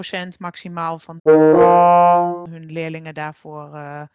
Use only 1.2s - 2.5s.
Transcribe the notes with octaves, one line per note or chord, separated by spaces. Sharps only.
D#3
F3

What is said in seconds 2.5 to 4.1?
hun leerlingen daarvoor